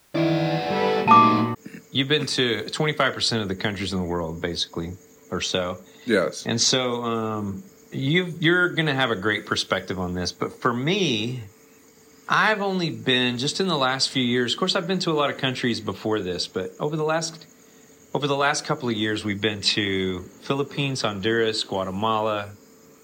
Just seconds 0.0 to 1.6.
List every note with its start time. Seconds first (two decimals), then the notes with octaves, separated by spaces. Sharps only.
0.15 D#3 E3 B3 E4 D5
0.70 G3 A4 B4
1.08 A#2 A3 B3 D#4 F#4 A5 D6